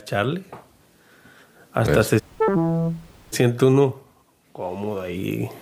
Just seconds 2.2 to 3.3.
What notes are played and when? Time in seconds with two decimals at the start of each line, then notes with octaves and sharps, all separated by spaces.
2.40 A4
2.48 G3
2.56 E3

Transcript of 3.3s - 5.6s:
siente uno cómodo ahí,